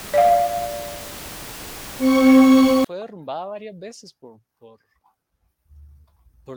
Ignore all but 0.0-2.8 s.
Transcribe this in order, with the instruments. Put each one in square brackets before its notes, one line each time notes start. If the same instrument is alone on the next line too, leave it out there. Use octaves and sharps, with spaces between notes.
[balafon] D5 F5
[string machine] C4 C#6 C#7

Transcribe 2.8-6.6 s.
fue derrumbada varias veces por, por, por